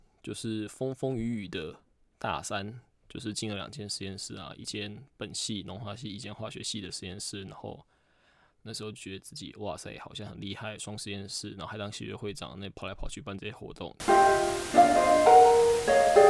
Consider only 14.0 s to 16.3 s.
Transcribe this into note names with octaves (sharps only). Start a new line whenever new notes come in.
F4 G4 D#5 E5
D4 F4 D#5 F5
D4 C5 D#5
A#4 B4 F#5 A#5
C#5 D#5 F5
G4 G#4 D5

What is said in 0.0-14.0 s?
就是风风雨雨的大三，就是进了两间实验室啊，一间本系农化系，一间化学系的实验室。然后那时候觉得自己哇塞，好像很厉害，双实验室，然后还当系学会长，那跑来跑去办这些活动。